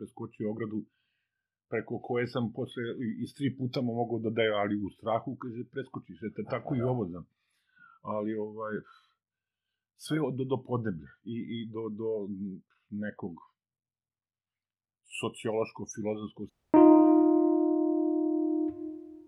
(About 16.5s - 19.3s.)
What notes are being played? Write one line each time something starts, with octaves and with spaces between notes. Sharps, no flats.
D#4 F4